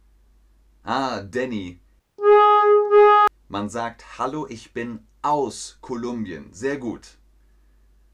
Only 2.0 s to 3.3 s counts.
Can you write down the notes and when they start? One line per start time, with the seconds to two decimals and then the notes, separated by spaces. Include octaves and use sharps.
2.21 G#4
2.88 G#4